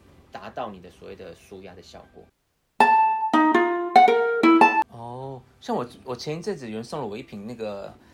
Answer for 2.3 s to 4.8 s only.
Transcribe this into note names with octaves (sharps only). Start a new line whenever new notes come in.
A5
D#4
F4
F#5
A#4
E4
A5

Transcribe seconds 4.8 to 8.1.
哦，像我我前一阵子有人送了我一瓶那个